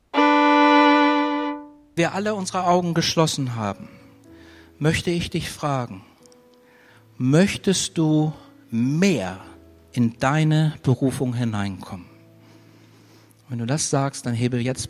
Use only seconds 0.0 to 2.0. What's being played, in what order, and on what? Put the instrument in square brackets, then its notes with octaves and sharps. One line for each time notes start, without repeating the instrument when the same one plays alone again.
[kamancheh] D4 B4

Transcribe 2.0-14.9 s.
wir alle unsere Augen geschlossen haben, möchte ich dich fragen, möchtest du mehr in deine Berufung hineinkommen? Wenn du das sagst, dann hebe jetzt